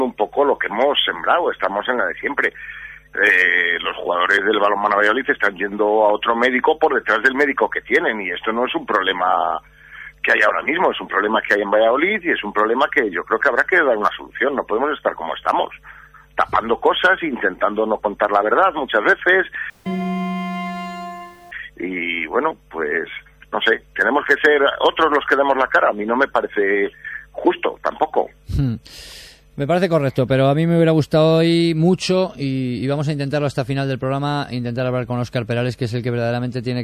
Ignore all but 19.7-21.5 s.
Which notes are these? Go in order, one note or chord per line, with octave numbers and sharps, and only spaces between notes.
F#3 F4